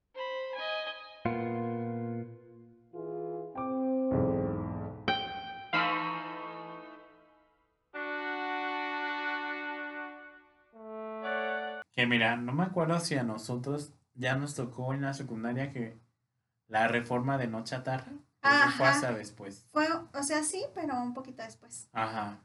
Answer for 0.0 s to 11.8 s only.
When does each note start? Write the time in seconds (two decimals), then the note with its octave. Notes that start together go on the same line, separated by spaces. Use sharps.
0.15 C5 B5
0.55 D#5 G#5
1.25 A#2 B3 F4
2.94 E3 F4 G#4
3.55 C4 G5 D6
4.11 B1 E2 G#2
5.08 G5
5.73 E3 A3 D#4 F5 B5 E6
7.95 D4 F#4
10.75 A3
11.23 C#5 D5 F#5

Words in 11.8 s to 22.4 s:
Que mira, no me acuerdo si a nosotros ya nos tocó en la secundaria que la reforma de no chatarra. Eso fue hasta después. Fue, o sea, sí, pero un poquito después. Ajá.